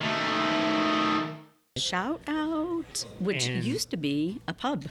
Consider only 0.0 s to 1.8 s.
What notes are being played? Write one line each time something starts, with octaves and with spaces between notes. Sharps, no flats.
D#3 A3